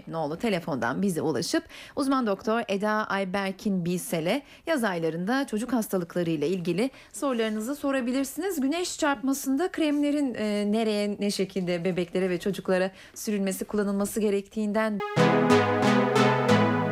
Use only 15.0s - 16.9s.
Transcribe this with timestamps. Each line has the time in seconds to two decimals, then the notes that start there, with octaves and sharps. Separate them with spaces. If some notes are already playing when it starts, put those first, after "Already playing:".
Already playing: G#4
15.16 C3 E3 G#3 B3
15.50 G#2 G#3 B3
15.82 C3 G#3 B3
16.15 C3 G#3 B3 A4
16.49 A2 E3 G#3 B3 B4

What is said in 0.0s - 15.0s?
nolu telefondan bize ulaşıp uzman doktor Eda Ayberkin Bilsel'e yaz aylarında çocuk hastalıkları ile ilgili sorularınızı sorabilirsiniz. Güneş çarpmasında kremlerin e, nereye ne şekilde bebeklere ve çocuklara sürülmesi kullanılması gerektiğinden